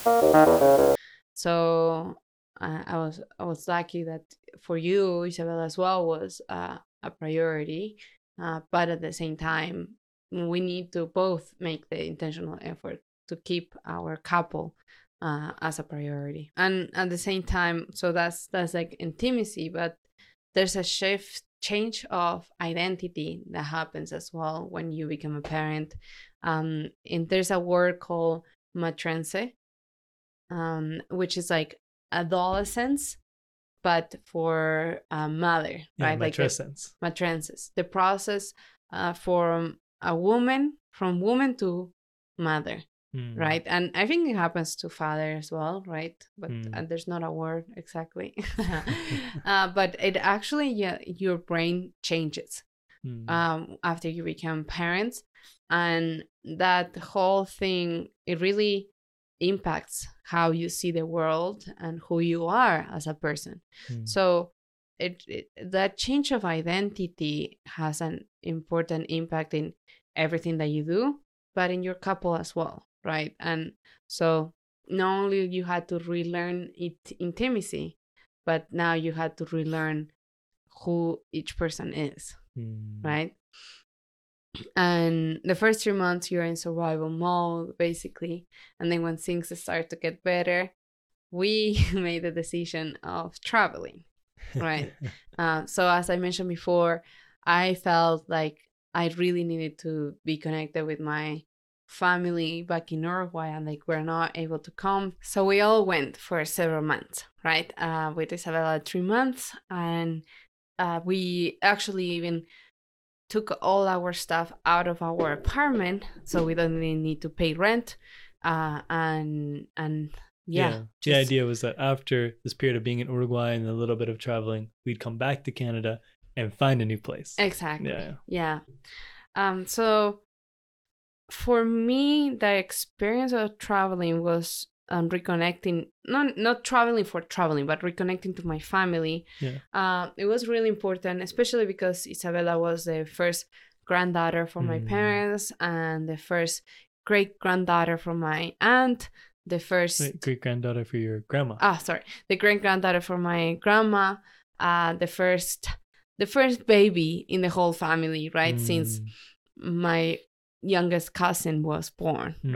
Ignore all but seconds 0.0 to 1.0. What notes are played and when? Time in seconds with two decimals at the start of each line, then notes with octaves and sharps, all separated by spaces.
0.06 A#3
0.22 D#2
0.33 D#3
0.46 E2
0.60 C#3
0.77 C#2